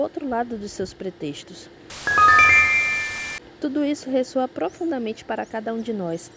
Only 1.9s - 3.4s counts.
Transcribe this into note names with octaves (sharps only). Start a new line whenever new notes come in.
G#6
D#6
A6
D7
C7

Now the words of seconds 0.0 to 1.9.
outro lado dos seus pretextos.